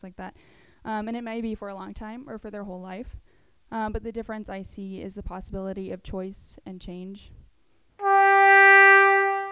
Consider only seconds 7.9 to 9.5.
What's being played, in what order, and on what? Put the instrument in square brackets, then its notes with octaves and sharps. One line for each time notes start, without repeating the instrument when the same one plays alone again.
[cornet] G4